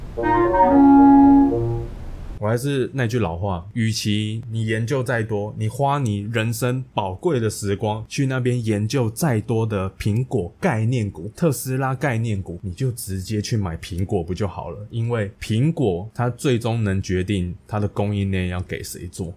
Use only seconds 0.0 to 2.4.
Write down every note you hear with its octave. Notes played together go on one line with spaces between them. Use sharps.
A#2
D#4
F4
F#3
D#4
B3
A#2 C#4
A#2
A#2
A#2